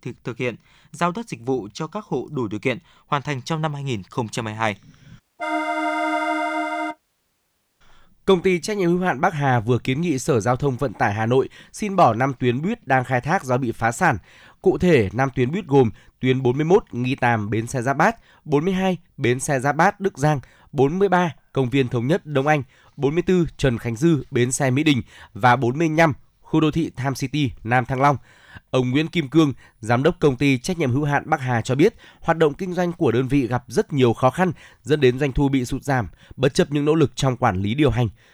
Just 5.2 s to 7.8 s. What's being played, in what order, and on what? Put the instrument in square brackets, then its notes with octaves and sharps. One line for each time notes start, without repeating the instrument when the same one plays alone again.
[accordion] D#4 F5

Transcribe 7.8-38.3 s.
Công ty trách nhiệm hữu hạn Bắc Hà vừa kiến nghị Sở Giao thông Vận tải Hà Nội xin bỏ 5 tuyến buýt đang khai thác do bị phá sản. Cụ thể, 5 tuyến buýt gồm tuyến 41 Nghi Tàm bến xe Giáp Bát, 42 bến xe Giáp Bát Đức Giang, 43 công viên Thống nhất Đông Anh, 44 Trần Khánh Dư bến xe Mỹ Đình và 45 khu đô thị Tham City Nam Thăng Long. Ông Nguyễn Kim Cương, giám đốc công ty trách nhiệm hữu hạn Bắc Hà cho biết, hoạt động kinh doanh của đơn vị gặp rất nhiều khó khăn dẫn đến doanh thu bị sụt giảm, bất chấp những nỗ lực trong quản lý điều hành.